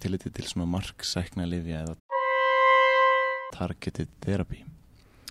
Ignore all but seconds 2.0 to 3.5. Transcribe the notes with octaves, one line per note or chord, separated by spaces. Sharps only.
C5 B5 C6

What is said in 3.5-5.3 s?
targeted therapy.